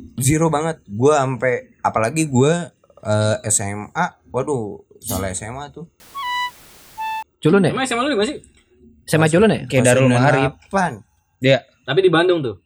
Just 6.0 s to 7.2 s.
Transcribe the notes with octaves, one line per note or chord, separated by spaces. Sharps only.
C#6
B5
A5